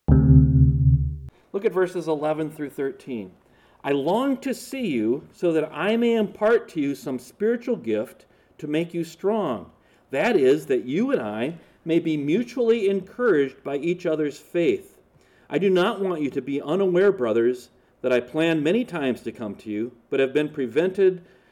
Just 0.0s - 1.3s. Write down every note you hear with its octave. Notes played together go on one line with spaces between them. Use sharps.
D2 C3